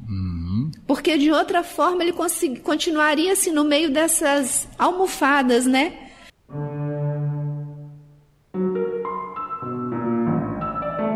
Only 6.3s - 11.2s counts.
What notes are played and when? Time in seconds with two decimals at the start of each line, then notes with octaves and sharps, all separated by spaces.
6.53 D3
8.54 F#3
8.75 A#4
9.05 C6
9.36 E6
9.62 B2
9.92 A#2
10.27 A1
10.61 E6
10.82 D5
10.98 A3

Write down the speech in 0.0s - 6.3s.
Uhum. Porque de outra forma ele continuaria assim no meio dessas almofadas, né?